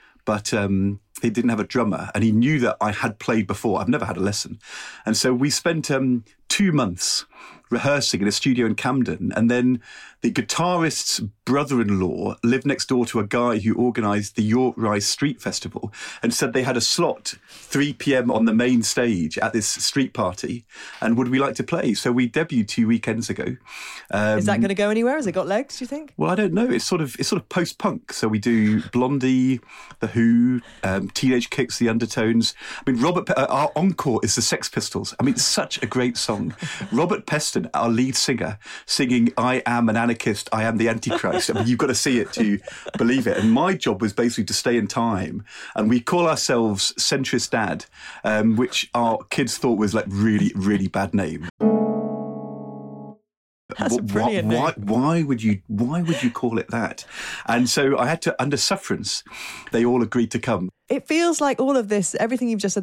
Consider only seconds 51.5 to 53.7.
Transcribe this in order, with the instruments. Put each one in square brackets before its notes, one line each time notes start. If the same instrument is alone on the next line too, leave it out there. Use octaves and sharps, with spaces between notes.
[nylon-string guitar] C#3 G#3 A3 B3 D4 D#5